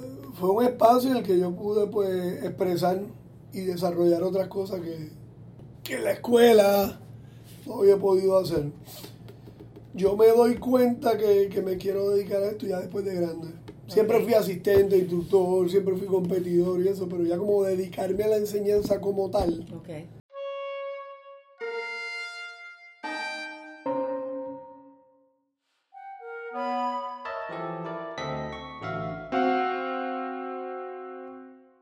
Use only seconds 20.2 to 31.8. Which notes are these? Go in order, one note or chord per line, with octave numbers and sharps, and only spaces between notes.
C#5
A#4 F5
D#4 G5 A5
C#4 C5 A#5
F#5 G5
A#4 F#5
B3 C#5 B5
A#4 C#5 D#5 E5 A5
E3 F3 G4 A4
E4 A#4 D5
D2 C4 A4 D#5 B6
C#6
A1 D3 F#4 E5 F5
C4 F#4 F5 F#5